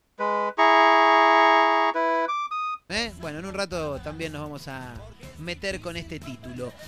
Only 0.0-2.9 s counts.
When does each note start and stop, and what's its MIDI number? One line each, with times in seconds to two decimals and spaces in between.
0.19 0.49 56
0.19 0.49 71
0.58 1.90 64
0.58 1.90 68
0.58 1.90 82
0.58 1.90 85
1.95 2.25 64
1.95 2.25 71
2.28 2.46 86
2.51 2.74 87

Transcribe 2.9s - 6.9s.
¿eh? Bueno, en un rato también nos vamos a meter con este título.